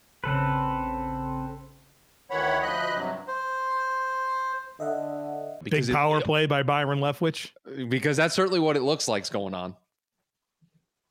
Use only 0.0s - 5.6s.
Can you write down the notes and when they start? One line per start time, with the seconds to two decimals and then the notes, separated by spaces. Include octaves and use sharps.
0.24 A1 C#3 C4 A4 B4
2.30 D2 D#3 E3 C#5 F#5 B5
2.62 D2 F3 D#5 B5 F#6
2.94 G2 C3 F#3
3.27 C5
4.80 D3 D#5 E5 F#5